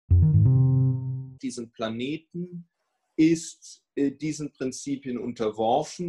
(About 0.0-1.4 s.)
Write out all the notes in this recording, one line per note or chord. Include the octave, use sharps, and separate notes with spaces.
F2
D#3
G#2
C3